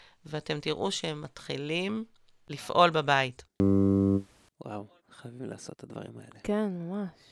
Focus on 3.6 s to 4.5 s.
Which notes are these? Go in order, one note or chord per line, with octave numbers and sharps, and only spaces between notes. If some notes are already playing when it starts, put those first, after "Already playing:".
Already playing: G2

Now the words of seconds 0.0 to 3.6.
ואתם תראו שהם מתחילים לפעול בבית.